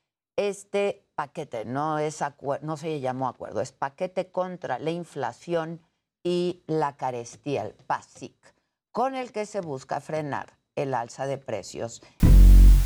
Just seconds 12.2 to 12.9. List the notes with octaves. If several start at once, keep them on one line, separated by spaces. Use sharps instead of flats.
F#1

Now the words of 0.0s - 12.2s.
este paquete, no, es no se llamó acuerdo, es paquete contra la inflación y la carestía, el PASIC, con el que se busca frenar el alza de precios